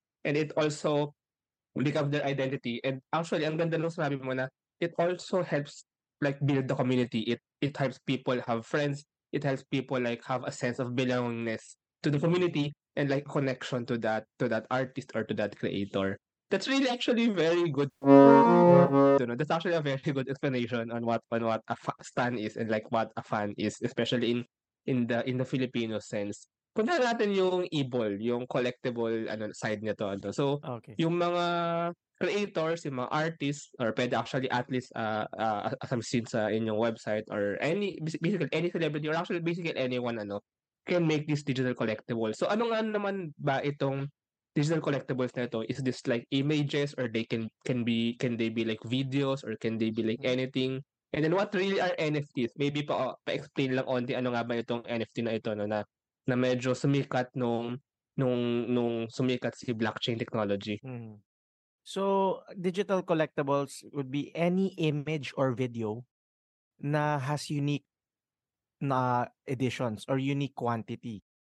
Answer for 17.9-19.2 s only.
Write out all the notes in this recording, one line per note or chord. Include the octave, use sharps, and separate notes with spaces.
C#3
A#3
F3
C#3
C#3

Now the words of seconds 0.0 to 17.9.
and it also becomes their identity and actually ang ganda nung sinabi mo na it also helps like build the community. It it helps people have friends. It helps people like have a sense of belongingness to the community and like connection to that to that artist or to that creator. That's really actually very good.